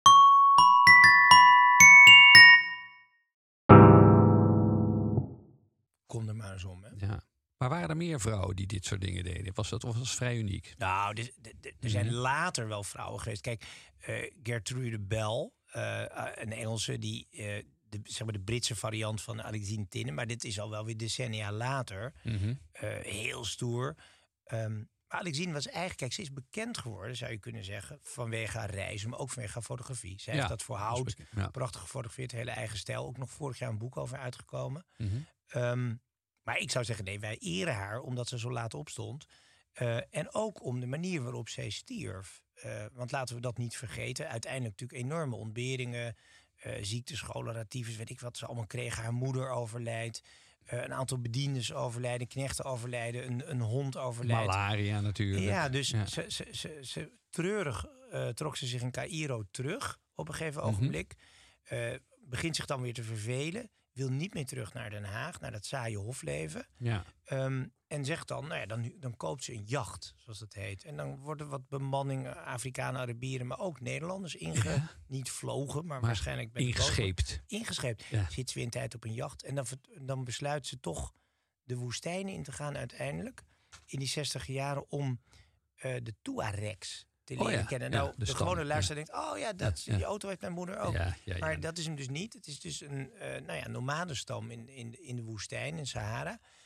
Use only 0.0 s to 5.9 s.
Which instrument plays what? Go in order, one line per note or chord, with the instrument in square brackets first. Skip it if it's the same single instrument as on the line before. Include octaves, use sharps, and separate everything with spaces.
[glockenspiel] C#6
B5
B6
A6
B5
C#7
F7
A#6
[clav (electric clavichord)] D2 G#2 C3 E3 G3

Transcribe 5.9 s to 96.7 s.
kom er maar eens om, hè. ja. Maar waren er meer vrouwen die dit soort dingen deden? Was dat of was het vrij uniek? Nou, er zijn Mhm. later wel vrouwen geweest. Kijk, eh, Gertrude Bell, eh, een Engelse, die, eh, de, zeg maar de Britse variant van Alexine Tinnen. Maar dit is al wel weer decennia later. Mhm. Eh, heel stoer. Ehm, Alexine was eigenlijk, kijk, ze is bekend geworden, zou je kunnen zeggen, vanwege haar reizen, maar ook vanwege haar fotografie. Zij Ja, heeft dat voor hout, ja. prachtig gefotografeerd, hele eigen stijl. Ook nog vorig jaar een boek over uitgekomen. Mhm. Ehm, maar ik zou zeggen, nee, wij eren haar omdat ze zo laat opstond. Eh, en ook om de manier waarop zij stierf. Eh, want laten we dat niet vergeten. Uiteindelijk natuurlijk enorme ontberingen, eh ziektes, choleratyfus, weet ik wat ze allemaal kregen. Haar moeder overlijdt. een aantal bediendes overlijden, knechten overlijden, een, een hond overlijdt. Malaria natuurlijk. Ja, dus Ja. Ze, ze, ze, ze- treurig trok ze zich in Cairo terug op een gegeven Mhm. ogenblik. Begint zich dan weer te vervelen. Wil niet meer terug naar Den Haag, naar dat saaie hofleven. Ja. Ehm, en zegt dan, nou ja, dan, dan koopt ze een jacht, zoals dat heet. En dan worden wat bemanning, eh, Afrikanen, Arabieren, maar ook Nederlanders inge... Niet vlogen, maar, Maar waarschijnlijk... boot- ingescheept. Ingescheept. Ja. Zit ze weer een tijd op een jacht. En dan, dan besluit ze toch de woestijnen in te gaan uiteindelijk. In die 60 jaren om eh, de Tuaregs te Oh leren ja, kennen. ja, nou, de de, gewone luisteraar denkt... oh ja, dat, die auto heeft mijn moeder ook. Maar dat is hem dus niet. Het is dus een eh nou ja, nomadenstam in, in, in de woestijn, in Sahara.